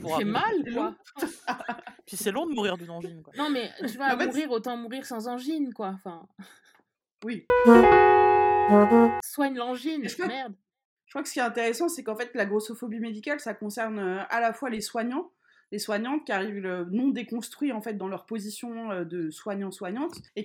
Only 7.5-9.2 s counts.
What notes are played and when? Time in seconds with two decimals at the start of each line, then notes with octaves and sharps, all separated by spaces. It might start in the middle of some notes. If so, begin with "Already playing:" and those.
Already playing: B4
7.65 A#3
7.75 F#4
7.83 G#4
7.92 F#4
8.69 G#3
8.90 A#3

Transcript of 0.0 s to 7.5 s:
Pour très mal, quoi. Puis c'est long de mourir d'une angine, quoi. Non, mais tu vas mourir, autant mourir sans angine, quoi. Enfin. Oui.